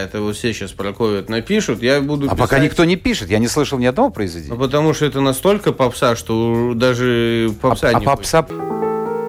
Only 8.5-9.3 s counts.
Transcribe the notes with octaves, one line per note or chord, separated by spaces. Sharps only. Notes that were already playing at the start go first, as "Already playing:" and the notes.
Already playing: E3 G#4
G4
A3
A4
A3 A#4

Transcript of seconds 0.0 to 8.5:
Это вот все сейчас про ковид напишут. Я буду А писать... пока никто не пишет. Я не слышал ни одного произведения. Ну, потому что это настолько попса, что даже попса а, не а попса хочет.